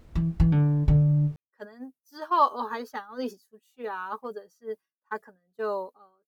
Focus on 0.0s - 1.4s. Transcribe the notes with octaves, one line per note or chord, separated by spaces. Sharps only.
E3
E3
D3
D3